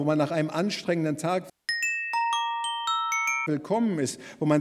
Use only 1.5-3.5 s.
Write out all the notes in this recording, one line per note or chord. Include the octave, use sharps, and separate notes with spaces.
A#6
E7
A#5
D6
G7
E6
C#7
D7